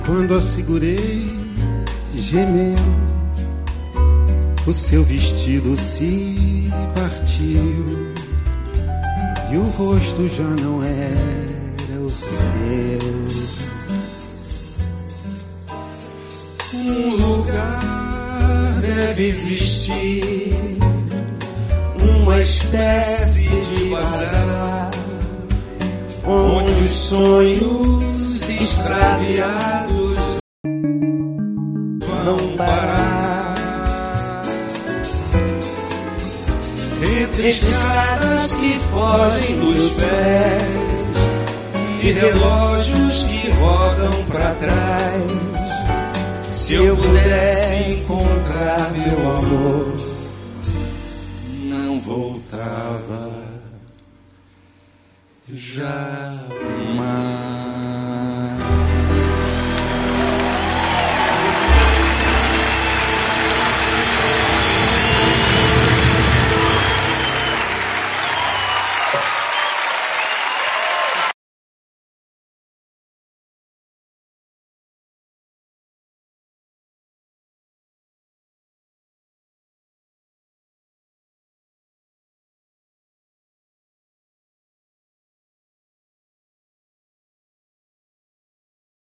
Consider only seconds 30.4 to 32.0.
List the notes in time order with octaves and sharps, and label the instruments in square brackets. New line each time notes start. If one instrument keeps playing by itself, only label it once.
[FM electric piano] D3 D#4
D3 D4
D3 D#4
D3
G#3
D3
G#3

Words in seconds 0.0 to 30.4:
quando a segurei, gemeu. O seu vestido se partiu, e o rosto já não era deve existir uma espécie de bazar onde os sonhos extraviados